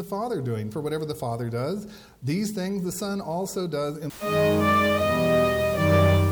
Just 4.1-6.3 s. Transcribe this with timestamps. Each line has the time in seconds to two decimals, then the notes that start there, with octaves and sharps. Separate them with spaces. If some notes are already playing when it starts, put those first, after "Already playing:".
4.23 F#2 D#3 G#3 D#5
4.62 D5
4.99 E2 B2 G3 D#5
5.75 F#2 D#3 G3 D5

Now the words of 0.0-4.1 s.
Father doing. For whatever the Father does, these things the Son also does in